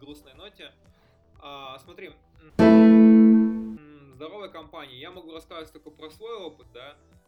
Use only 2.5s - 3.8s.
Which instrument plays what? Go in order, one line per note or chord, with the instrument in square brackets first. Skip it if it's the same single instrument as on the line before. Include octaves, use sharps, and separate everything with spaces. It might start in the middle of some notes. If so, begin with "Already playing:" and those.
[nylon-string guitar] A3 E4 B4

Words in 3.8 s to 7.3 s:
здоровая компания. Я могу рассказать только про свой опыт, да.